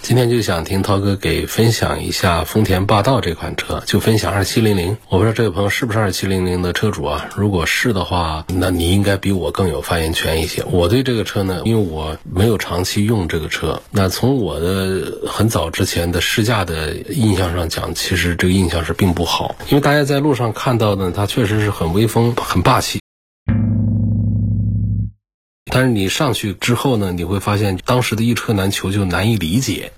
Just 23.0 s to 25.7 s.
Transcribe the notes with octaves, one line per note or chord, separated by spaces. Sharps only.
A#1 G#2 A#3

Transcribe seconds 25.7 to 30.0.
但是你上去之后呢，你会发现当时的一车难求，就难以理解。